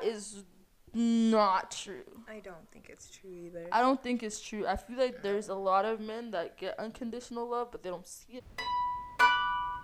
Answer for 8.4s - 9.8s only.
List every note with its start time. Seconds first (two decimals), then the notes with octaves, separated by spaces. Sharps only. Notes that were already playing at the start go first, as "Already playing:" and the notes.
8.58 B5
9.19 B5 D6 F#6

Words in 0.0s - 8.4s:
is not true. I don't think it's true either. I don't think it's true. I feel like there's a lot of men that get unconditional love, but they don't see